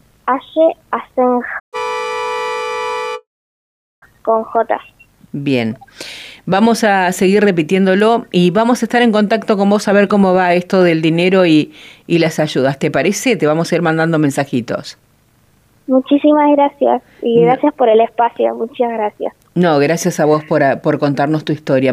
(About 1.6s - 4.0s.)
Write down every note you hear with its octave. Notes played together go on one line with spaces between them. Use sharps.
A4 B4 B5 D6